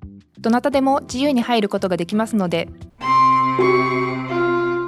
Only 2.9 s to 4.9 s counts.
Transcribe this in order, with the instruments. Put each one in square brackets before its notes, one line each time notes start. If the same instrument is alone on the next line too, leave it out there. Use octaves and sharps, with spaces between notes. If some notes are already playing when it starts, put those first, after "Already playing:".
[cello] C3 C4 [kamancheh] C6
[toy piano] F#4 [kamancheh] G4 C#6
[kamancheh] F4